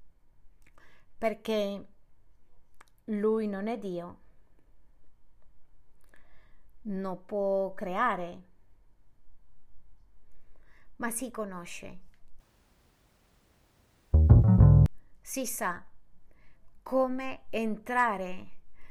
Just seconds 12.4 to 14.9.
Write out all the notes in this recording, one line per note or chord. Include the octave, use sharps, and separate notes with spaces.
D#2
D1 G#1 E2 A#2
A2 F#3
B1 G#2 D3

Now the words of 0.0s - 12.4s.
Perché lui non è Dio non può creare, ma si conosce,